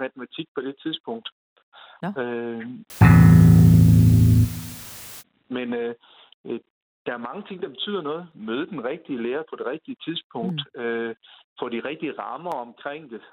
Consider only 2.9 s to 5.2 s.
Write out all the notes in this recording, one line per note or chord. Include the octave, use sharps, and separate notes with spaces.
A1 E2 G2 C3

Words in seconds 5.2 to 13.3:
men øh, der er mange ting, der betyder noget. Møde den rigtige lærer på det rigtige tidspunkt. Mm. Øh, få de rigtige rammer omkring det.